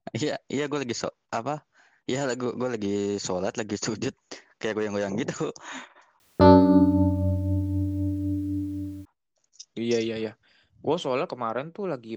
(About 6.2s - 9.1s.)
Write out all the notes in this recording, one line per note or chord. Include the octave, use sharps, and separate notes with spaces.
F#2 D4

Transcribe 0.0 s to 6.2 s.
iya, iya gue lagi so apa? Iya, gue gue lagi sholat, lagi sujud, kayak goyang-goyang gitu.